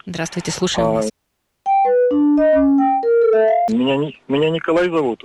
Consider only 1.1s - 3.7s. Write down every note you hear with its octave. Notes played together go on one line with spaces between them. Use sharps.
G5
B4
D4
D#5
C#4
G5
A#4
A4
E5
F5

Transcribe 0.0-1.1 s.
Здравствуйте, слушаем а, вас.